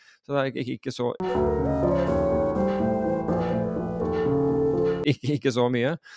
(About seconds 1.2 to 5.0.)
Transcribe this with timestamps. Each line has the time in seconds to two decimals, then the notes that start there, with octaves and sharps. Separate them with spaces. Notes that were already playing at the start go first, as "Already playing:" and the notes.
Already playing: F#3
1.29 B4
1.35 D2
1.47 A#4
1.59 C#3
1.66 D#5
1.83 F3 D5
1.91 C#5
1.99 C5
2.06 D#2 C#5
2.32 D#2
2.55 G3 C5
2.80 A2
3.05 E3
3.28 A#1 C5
3.39 B4
3.49 A2 C5
3.64 B4
3.76 A#1
4.00 D#2 A4
4.25 C#3
4.49 D#2
4.73 F3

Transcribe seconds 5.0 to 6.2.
ikke, ikke så, mye.